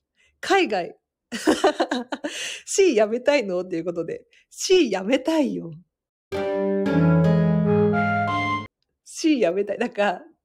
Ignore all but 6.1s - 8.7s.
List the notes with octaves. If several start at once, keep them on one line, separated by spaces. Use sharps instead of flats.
G3 D4 G4
F2 E3 C#4 D4 A4
G#3
G#2 G#4
G#2 F5
D2 C6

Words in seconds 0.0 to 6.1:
海外、C やめたいの？っていうことで、C やめたいよ。